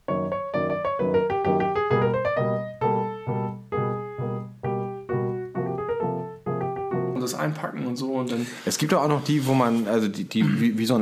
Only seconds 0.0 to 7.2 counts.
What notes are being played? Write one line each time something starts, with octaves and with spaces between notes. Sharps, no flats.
F#2 D#3 F#3 A#3 C#5
C#5
F#2 D#3 F#3 A#3 D5
D5
C#5
F#2 D#3 F#3 A#3 B4
A#4
G4
F#2 D#3 F#3 A#3 G4
G4
G#4
B2 G3 A#3 G#4
A#4
C5
D5
B2 G3 A#3 D#5
B2 G3 A#3 A4
B2 G3 A#3
B2 G3 A#3 G#4
B2 G3 A#3
B2 G3 A#3 G4
B2 G3 A#3 F#4
C3 F3 A#3 F#4
G4
G#4
A#4
C3 F3 A#3 A4
C3 F3 A#3 G#4
G4
G4
C3 F3 A#3 F#4